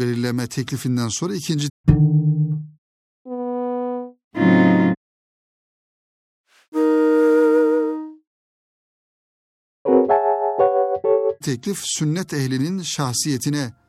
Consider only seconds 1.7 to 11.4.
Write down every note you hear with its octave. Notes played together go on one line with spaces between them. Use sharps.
D3 D#3
B3
A2 C#3 F#3 C4 D#4 F4
D#4 A#4
C4 F#4 G#4 A#4 B4 C#5
G#4 C#5 E5 F#5 G#5 A5
G4 B4 C#5 F#5
G4 A4 C#5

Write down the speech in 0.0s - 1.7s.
belirleme teklifinden sonra ikinci